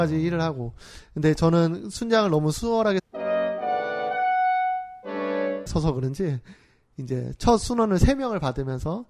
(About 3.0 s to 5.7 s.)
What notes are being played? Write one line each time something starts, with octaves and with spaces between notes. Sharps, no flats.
F#2 A#3 C#4 G4 B4 D#5
G#1 C#2 A2 B4 D5 F#5
F#5
G3 A3 C#4 D4 B4 C#5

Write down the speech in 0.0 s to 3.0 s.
가지 일을 하고 근데 저는 순장을 너무 수월하게